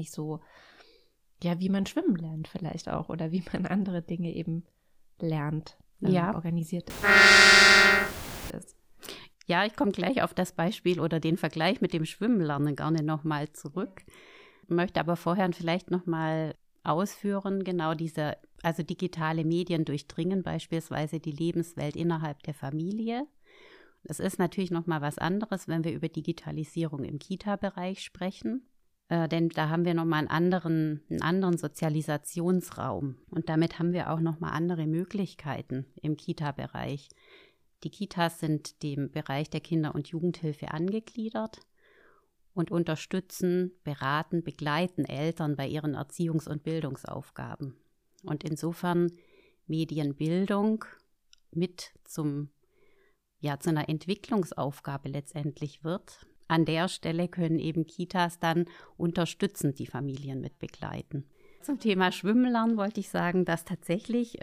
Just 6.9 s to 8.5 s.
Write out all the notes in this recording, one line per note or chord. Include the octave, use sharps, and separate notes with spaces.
G3 G#3 F4 F#4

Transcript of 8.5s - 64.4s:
ist. Ja, ich komme gleich auf das Beispiel oder den Vergleich mit dem Schwimmenlernen gerne nochmal zurück. Möchte aber vorher vielleicht nochmal ausführen, genau diese, also digitale Medien durchdringen beispielsweise die Lebenswelt innerhalb der Familie. Das ist natürlich nochmal was anderes, wenn wir über Digitalisierung im Kita-Bereich sprechen. Äh, denn da haben wir nochmal einen anderen, einen anderen Sozialisationsraum. Und damit haben wir auch nochmal andere Möglichkeiten im Kita-Bereich. Die Kitas sind dem Bereich der Kinder- und Jugendhilfe angegliedert und unterstützen, beraten, begleiten Eltern bei ihren Erziehungs- und Bildungsaufgaben. Und insofern Medienbildung mit zum, ja, zu einer Entwicklungsaufgabe letztendlich wird. An der Stelle können eben Kitas dann unterstützend die Familien mit begleiten. Zum Thema Schwimmen wollte ich sagen, dass tatsächlich